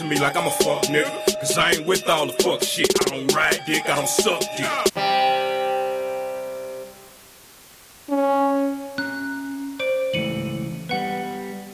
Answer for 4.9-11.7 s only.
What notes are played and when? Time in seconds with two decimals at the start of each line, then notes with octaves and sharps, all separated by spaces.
4.95 C3 G3
8.09 C#4
8.98 C#4 A#5 F#6
9.80 C5 D5 D7
10.13 C#2 E3 A3 C#7 D#7 F#7
10.89 G3 B3 B4 F#5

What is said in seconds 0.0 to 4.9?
to me like I'm a fuck nigga. Cause I ain't with all the fuck shit. I don't ride dick, I don't suck dick.